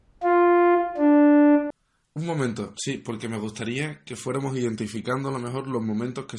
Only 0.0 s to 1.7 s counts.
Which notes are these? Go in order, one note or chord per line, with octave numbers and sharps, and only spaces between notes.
F4
D4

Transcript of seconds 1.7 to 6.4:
Un momento, sí, porque me gustaría que fuéramos identificando a lo mejor los momentos que